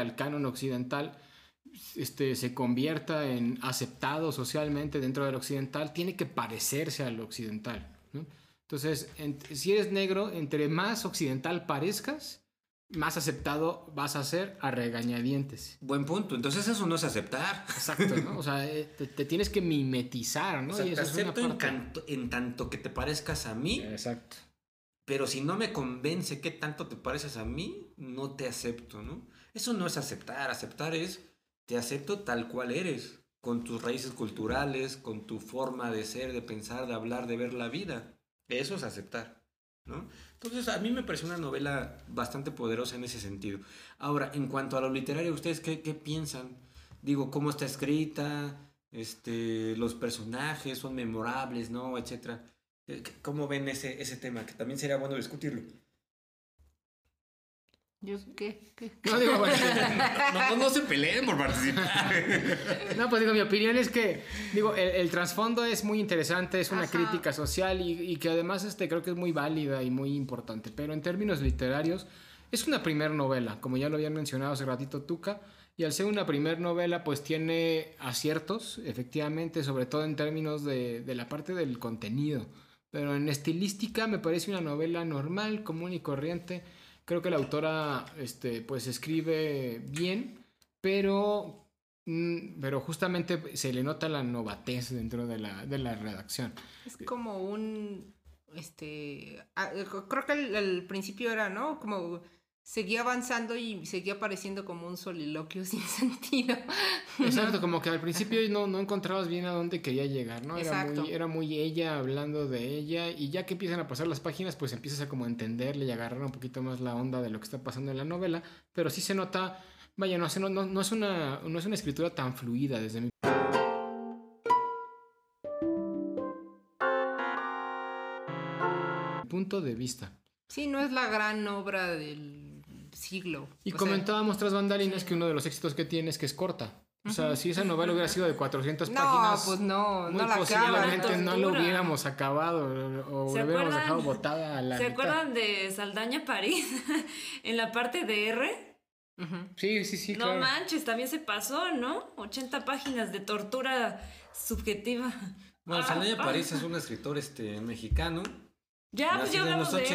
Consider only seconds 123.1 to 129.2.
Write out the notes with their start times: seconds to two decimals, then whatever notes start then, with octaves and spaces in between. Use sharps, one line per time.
123.24 G2 C#3 F3 F#3 A3 C4
123.53 A#3 G4 A4 C5 A#5 C6
124.46 A#4 B5
125.45 D5
125.62 E4
125.77 G3
125.94 D4
126.17 C5
126.80 C4 F#4 A4 F5
127.18 B3 F4 A#4 G#5
127.37 A#4 D6
128.27 C#3 E3
128.60 F4 A4 A#5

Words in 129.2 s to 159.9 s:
punto de vista. Sí, no es la gran obra del siglo. Y O sea, comentábamos tras bambalinas que uno de los éxitos que tiene es que es corta. O sea, si esa novela hubiera sido de 400 No, páginas, pues no, muy no la posiblemente acaba. no lo hubiéramos acabado o ¿Se lo hubiéramos acuerdan? dejado botada a la ¿Se mitad. acuerdan de Saldaña París? en la parte de R. Ujú. Sí, sí, sí, no claro. manches, también se pasó, ¿no? 80 páginas de tortura subjetiva. Bueno, Ah, Saldaña ah. París es un escritor este, mexicano, Ya, pues ya nacido en hablamos los de él.